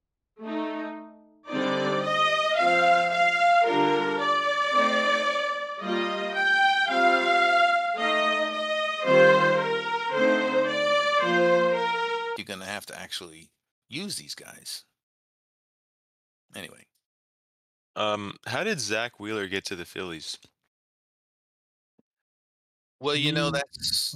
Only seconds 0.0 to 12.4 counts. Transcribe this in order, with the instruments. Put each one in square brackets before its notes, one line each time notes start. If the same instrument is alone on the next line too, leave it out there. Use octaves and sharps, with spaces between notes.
[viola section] A3 D#4
D3 G3 C4 D#4 D5
D#5
F3 C4 F4 F5
F5
D3 G3 D4 F4 A#4
D5
A3 C4 D#4
G3 A#3 F4 D#5
G5
G3 C4 F4 F5
A3 D#4 D#5
D#5
D#3 G3 C4 F4 C5
A#4
D3 A3 C4 D#4 C5
D5
F3 A#3 F4 C5
A#4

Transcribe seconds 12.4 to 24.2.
You're going to have to actually use these guys. Anyway, Um, how did Zack Wheeler get to the Phillies? Well, you know You- that's.